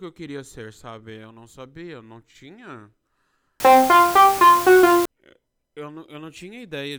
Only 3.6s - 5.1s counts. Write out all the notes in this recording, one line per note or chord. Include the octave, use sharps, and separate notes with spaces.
C4
F4
G4
F4
F#4
F4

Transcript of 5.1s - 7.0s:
eu não, eu não tinha ideia